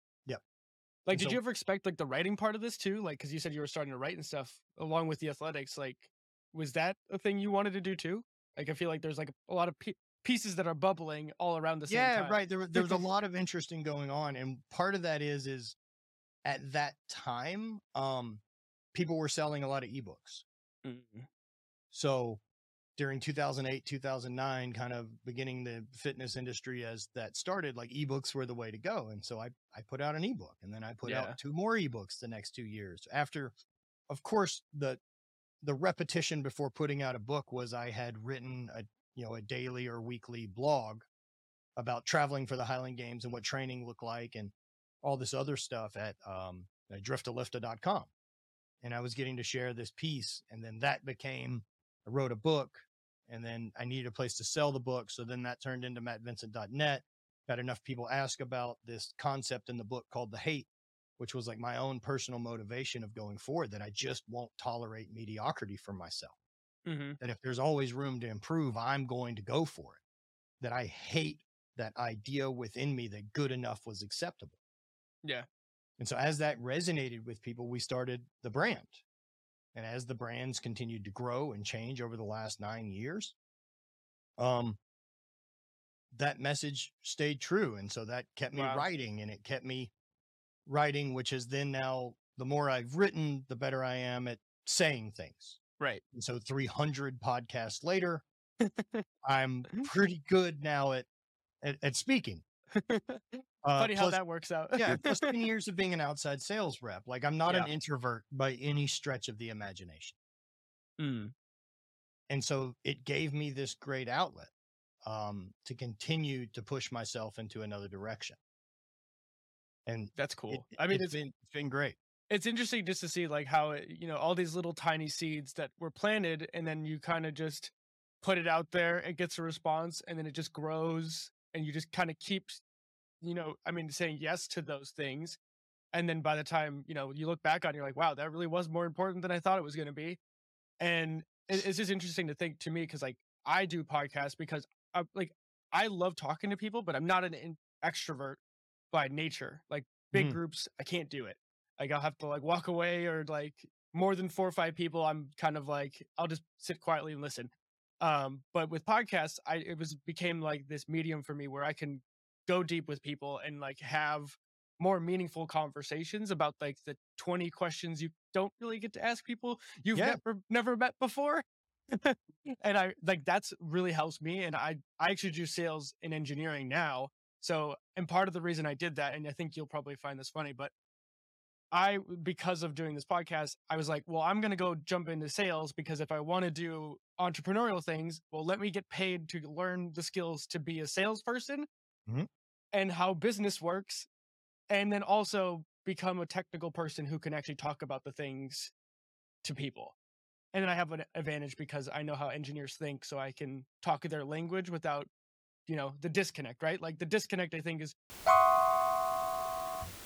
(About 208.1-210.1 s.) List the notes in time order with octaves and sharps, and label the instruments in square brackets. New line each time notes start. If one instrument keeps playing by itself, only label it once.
[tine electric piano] E5 F#5 C6 C#6 D#6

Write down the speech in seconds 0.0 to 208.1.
Yep. Like, And did so- you ever expect like the writing part of this too? Like, because you said you were starting to write and stuff along with the athletics. Like, was that a thing you wanted to do too? Like, I feel like there's like a lot of pe- pieces that are bubbling all around the same yeah time. right there, there was a lot of interesting going on and part of that is is at that time um people were selling a lot of ebooks Mm. so during 2008 2009 kind of beginning the fitness industry as that started like ebooks were the way to go. And so i i put out an ebook and then i put Yeah. out two more ebooks the next two years. After of course the the repetition before putting out a book was i had written a you know a daily or weekly blog about traveling for the highland games and what training looked like and all this other stuff at um driftalifta.com and i was getting to share this piece and then that became I wrote a book and then I needed a place to sell the book. So then that turned into mattvincent.net. Got enough people ask about this concept in the book called The Hate, which was like my own personal motivation of going forward that I just won't tolerate mediocrity for myself. hmm That if there's always room to improve, I'm going to go for it. That I hate that idea within me that good enough was acceptable. Yeah. And so as that resonated with people, we started the brand. And as the brands continued to grow and change over the last nine years, um, that message stayed true. And so that kept me Wow. writing and it kept me writing, which is then now the more I've written, the better I am at saying things. Right. And so 300 podcasts later, I'm pretty good now at, at, at speaking. Uh, Funny how that works out. yeah, plus 10 years of being an outside sales rep. Like I'm not an introvert by any stretch of the imagination. Mm. And so it gave me this great outlet um, to continue to push myself into another direction. And That's cool. it, I mean, it's it's been, it's been great. it's interesting just to see like how it, you know all these little tiny seeds that were planted and then you kind of just put it out there it gets a response and then it just grows and you just kind of keep you know i mean saying yes to those things and then by the time you know you look back on it, you're like wow that really was more important than i thought it was going to be and it's just interesting to think to me because like i do podcasts because I, like i love talking to people but i'm not an extrovert by nature like big Mhm. groups i can't do it like I'll have to like walk away or like more than four or five people. I'm kind of like I'll just sit quietly and listen. Um, but with podcasts, I it was became like this medium for me where I can go deep with people and like have more meaningful conversations about like the 20 questions you don't really get to ask people you've Yeah. never never met before. and I like that's really helps me. And I I actually do sales and engineering now. So and part of the reason I did that, and I think you'll probably find this funny, but I because of doing this podcast, I was like, well, I'm going to go jump into sales because if I want to do entrepreneurial things, well, let me get paid to learn the skills to be a salesperson Mhm. and how business works, and then also become a technical person who can actually talk about the things to people. And then I have an advantage because I know how engineers think, so I can talk their language without, you know, the disconnect, right? Like the disconnect, I think, is